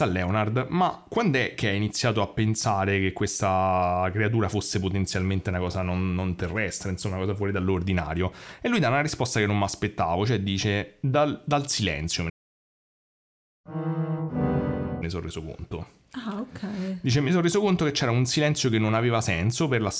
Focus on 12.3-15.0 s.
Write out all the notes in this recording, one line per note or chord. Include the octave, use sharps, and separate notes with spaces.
D#3 E3
F1 C#2 D3 D#3 G3 B3